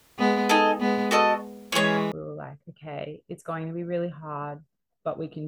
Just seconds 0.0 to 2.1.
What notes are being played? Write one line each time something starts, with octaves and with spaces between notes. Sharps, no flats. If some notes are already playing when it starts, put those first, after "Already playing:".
G#3 B3
D#4 A4 D#5 G#5
G#3 B3
F#4 A4 D#5
E3 G#3 C#4 G#4 C#5